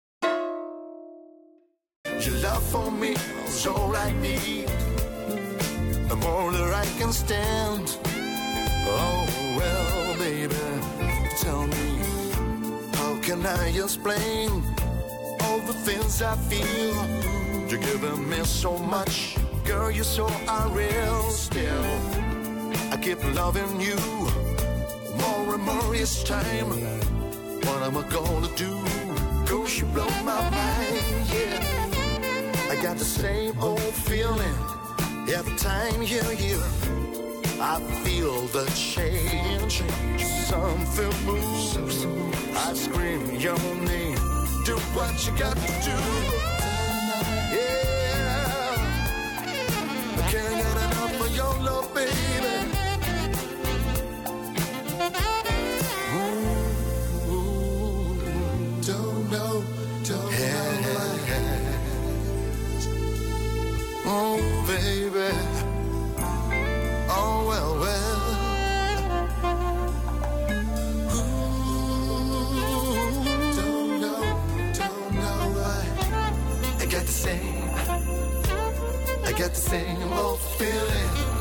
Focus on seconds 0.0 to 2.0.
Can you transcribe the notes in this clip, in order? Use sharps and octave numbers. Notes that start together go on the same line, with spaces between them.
D#4 F4 C#5 E5